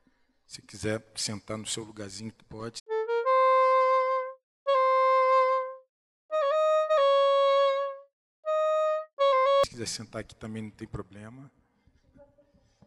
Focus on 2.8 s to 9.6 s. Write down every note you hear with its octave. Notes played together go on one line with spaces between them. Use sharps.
A4
A#4
C5
C#5
C5
D#5
C#5
D#5
D#5
C#5
D#5
C#5
C5
C#5